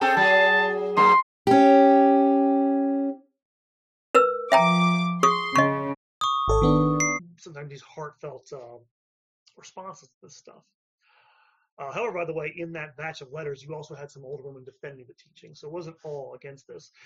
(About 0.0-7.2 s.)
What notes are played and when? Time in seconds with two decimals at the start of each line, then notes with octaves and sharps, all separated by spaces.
0.01 C4 G#4 A4 G5
0.17 F#3 G#4 A5
0.97 G#2 F#3 A#3 C6
1.47 C#4 G4
4.15 A#4 B4 E6
4.52 F3 E5 G5 A#5 D6
5.23 G#4 C6 C#6 D#6
5.56 C#3 D#5 C#6
6.21 C#6 D#6
6.48 G#1 A4 C#5
6.62 D#3 B3 D4
7.00 C7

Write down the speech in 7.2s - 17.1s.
sometimes these heartfelt uh, responses to this stuff. Uh, however, by the way, in that batch of letters, you also had some older women defending the teaching, so it wasn't all against this.